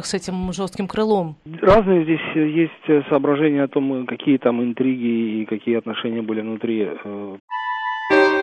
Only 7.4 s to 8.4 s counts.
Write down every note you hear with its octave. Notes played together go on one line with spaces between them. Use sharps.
A5 B5
D#4 G4 C5 C#5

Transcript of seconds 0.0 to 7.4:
с этим жестким крылом? Разные здесь есть соображения о том, какие там интриги и какие отношения были внутри э,